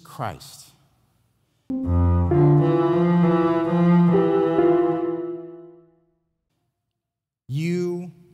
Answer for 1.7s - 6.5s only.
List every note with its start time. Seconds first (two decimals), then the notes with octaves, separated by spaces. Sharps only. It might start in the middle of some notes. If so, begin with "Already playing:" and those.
Already playing: C4
1.85 F2
2.30 D3 F4
2.62 E3
2.92 F3
3.23 E3
3.68 F3
4.13 E3 G4
4.59 F4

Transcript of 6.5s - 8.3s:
you